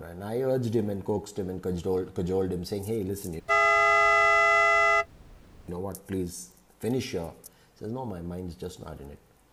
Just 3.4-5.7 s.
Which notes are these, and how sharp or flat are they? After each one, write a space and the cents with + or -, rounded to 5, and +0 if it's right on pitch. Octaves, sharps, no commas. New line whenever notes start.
G#4 -5 E5 +30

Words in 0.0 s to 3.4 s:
And I urged him and coaxed him and cajoled, cajoled him, saying, Hey, listen, you